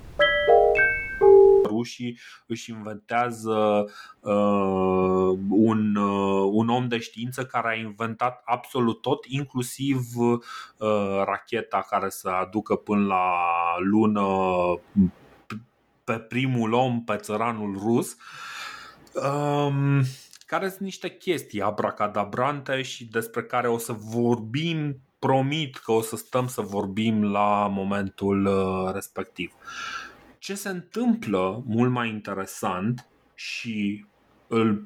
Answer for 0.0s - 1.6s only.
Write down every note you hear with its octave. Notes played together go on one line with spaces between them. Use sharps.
D5 E6 G#6 B6 G7
G#4 A#4 D#5 F5 G5
G6 C#7 E7
G4 A4 G#5